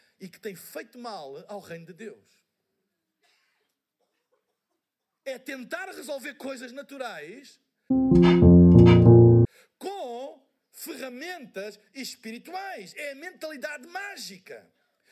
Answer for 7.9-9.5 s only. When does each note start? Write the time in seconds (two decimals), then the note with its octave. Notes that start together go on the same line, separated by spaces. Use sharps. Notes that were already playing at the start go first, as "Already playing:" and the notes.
Already playing: C4
8.11 F3
8.42 F2
8.75 A#2
9.06 A#2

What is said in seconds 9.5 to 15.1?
com ferramentas espirituais. É a mentalidade mágica.